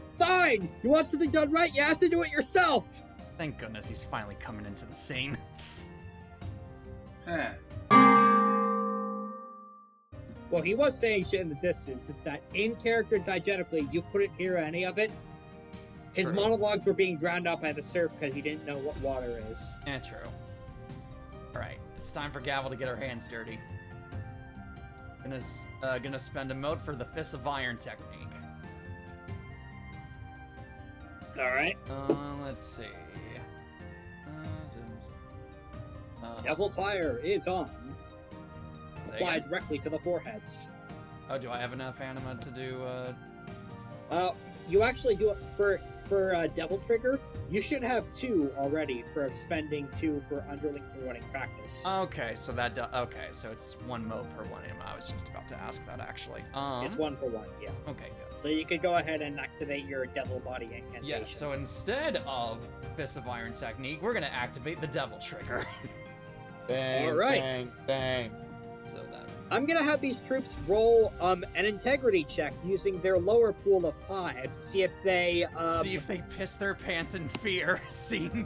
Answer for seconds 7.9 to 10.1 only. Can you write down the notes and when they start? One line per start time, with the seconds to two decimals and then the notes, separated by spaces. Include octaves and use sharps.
7.91 G#3 A#3 C4 D6